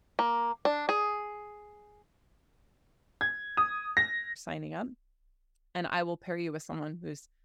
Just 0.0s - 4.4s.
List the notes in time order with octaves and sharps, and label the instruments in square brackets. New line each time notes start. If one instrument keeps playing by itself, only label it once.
[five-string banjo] A#3
D4
G#4
[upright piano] G#6
D#6
A#6